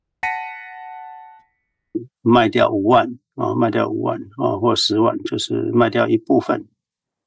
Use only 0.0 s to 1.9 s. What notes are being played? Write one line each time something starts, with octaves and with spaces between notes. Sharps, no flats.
F#5 A5 A#6 B6 C#7 D#7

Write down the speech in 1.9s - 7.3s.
卖掉五万啊，卖掉五万啊，或十万，就是卖掉一部分。